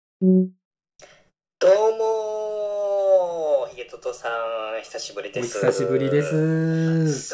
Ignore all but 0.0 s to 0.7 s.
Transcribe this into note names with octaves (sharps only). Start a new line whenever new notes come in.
F#3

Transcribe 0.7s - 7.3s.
どうもトトさん、久しぶりおです。久しぶりです。